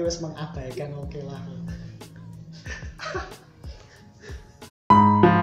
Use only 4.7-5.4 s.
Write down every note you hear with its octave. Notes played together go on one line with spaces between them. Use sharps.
G#2 B5
F3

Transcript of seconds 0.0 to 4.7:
wis mengabaikan oke lah.